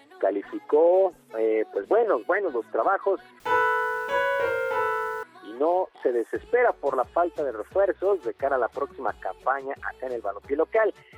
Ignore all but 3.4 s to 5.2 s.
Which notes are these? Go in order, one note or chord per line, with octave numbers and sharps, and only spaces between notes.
A4 B4
B4 C#5
A#4 C5
A4 B4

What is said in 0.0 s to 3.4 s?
calificó, eh, pues buenos, buenos los trabajos